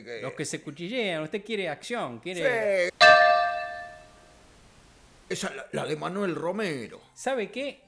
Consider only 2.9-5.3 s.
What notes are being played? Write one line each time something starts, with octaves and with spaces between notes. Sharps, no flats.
D#5 F5 D6 G6 A6 E7